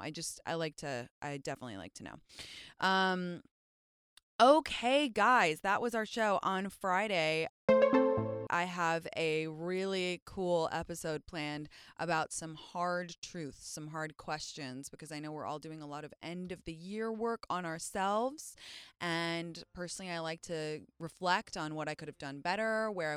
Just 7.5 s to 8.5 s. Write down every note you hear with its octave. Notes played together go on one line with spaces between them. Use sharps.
A3 C5
C#5
C4 A4 C5
A2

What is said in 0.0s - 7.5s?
I just I like to I definitely like to know. Um Okay, guys, that was our show on Friday.